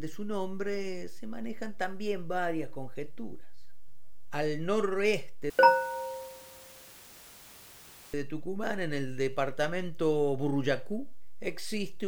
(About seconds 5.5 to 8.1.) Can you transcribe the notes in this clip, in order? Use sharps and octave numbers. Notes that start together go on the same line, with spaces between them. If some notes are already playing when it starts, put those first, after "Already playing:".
C5 A#5